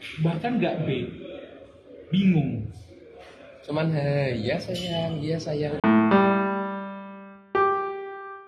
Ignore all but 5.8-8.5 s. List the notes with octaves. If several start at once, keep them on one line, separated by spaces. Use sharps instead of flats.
A2
G3
G4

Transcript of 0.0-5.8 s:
bahkan nggak B. Bingung. Cuman "Hai, iya sayang iya sayang.